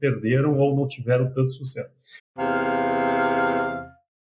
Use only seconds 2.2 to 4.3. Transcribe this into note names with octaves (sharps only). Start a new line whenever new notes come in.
E2 C3 F5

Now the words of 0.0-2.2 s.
perderam ou não tiveram tanto sucesso.